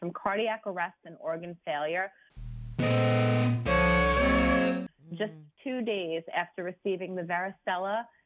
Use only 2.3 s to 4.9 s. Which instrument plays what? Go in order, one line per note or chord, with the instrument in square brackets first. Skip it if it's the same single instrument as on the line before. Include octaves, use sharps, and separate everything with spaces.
[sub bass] D#1
[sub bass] A#2 [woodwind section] G#3 A4 D#5 [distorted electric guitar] B3 C5
[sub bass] C2 [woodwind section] F3 [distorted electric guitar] A4 D5 [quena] C#5
[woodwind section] F#3 A#3 C4 [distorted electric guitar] C5 D#5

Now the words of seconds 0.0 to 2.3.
from cardiac arrest and organ failure,